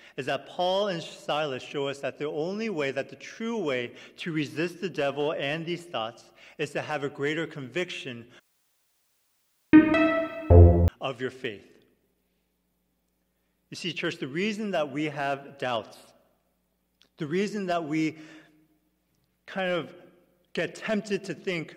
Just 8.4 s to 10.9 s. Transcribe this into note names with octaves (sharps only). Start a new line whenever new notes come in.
D#4
E5
F2